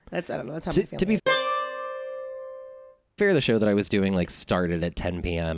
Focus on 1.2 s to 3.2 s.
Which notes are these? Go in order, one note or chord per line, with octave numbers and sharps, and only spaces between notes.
C5 D5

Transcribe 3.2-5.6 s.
fair, the show that I was doing like started at 10 p.m.